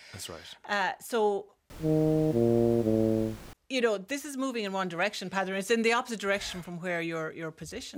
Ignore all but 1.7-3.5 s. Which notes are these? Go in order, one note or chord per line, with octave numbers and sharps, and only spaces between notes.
D#3
A#2
A2